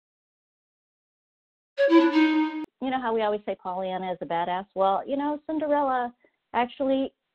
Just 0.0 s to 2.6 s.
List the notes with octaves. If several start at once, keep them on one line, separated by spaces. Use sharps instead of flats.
C#5
E4
D4
D#4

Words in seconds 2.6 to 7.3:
you know how we always say Pollyanna is a badass. Well, you know, Cinderella actually,